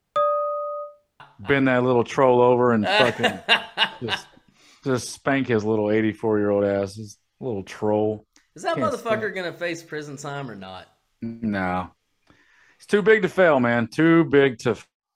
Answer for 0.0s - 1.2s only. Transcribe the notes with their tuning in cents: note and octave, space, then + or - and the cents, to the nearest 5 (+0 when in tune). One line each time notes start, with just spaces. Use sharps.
D5 +0 D#6 +0